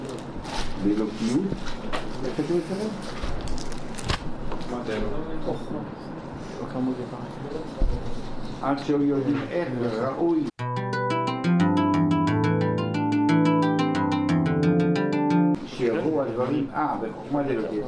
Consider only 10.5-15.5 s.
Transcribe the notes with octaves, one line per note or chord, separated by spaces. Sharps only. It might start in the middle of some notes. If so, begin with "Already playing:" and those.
B2
G3
B4
E4
C4
F3
G2
E4
E2
E4
A2
E3
G3
F4
D4
D4
E3
E4
G4
C4
G2
C4
E2
D3
F3
F3
G3
D4
F3